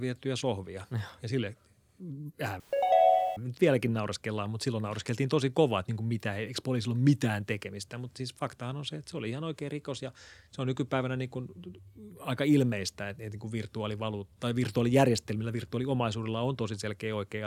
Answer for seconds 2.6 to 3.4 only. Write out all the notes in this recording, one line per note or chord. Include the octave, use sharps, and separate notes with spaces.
C#5
F#5
E5